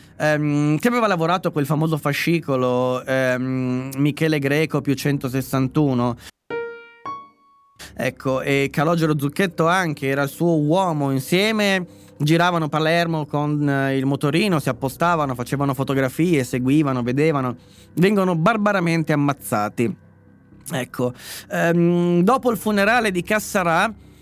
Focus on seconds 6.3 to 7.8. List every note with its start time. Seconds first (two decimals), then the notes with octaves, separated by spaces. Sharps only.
6.50 A#4
7.06 C#6